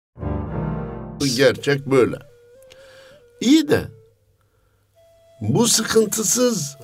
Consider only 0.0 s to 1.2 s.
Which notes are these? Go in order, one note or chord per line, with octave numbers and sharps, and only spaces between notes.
D2 G2 D3 F3 G3
A#1 B2 D#3 F3 G3 A3